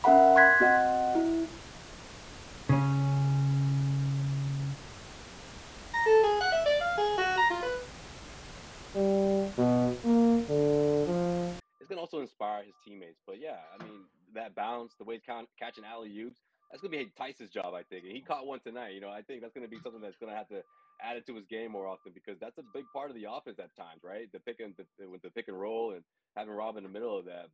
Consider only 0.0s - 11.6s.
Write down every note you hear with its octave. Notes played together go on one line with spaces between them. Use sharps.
C#4 A#4 E5 F#5 B5
C6 F#6 G#6 B6
C4 F#4 D#5 F#5
E4
C#3 C#4
A#5
A4
G#4
F#5
E5
D5
F5
G#4
F#4
A#5
F4
B4
G3
B2
A#3
D3
F3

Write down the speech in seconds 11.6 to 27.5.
it's gonna also inspire his teammates. But yeah, I mean, that bounce, the way he's catching alley oops, that's gonna be Theis's job, I think. And he caught one tonight. You know, I think that's gonna be something that's gonna have to add it to his game more often because that's a big part of the offense at times, right? The pick and the, with the pick and roll and having Rob in the middle of that.